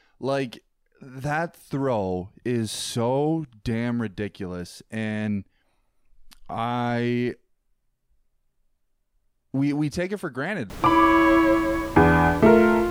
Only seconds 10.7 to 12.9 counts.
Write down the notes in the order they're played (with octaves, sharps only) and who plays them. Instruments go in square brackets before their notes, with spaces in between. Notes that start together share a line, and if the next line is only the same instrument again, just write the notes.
[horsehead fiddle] E4 C#5 [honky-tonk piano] B5 D6
[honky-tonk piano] E2 [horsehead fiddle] D4
[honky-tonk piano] A3 A#4 [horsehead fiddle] F4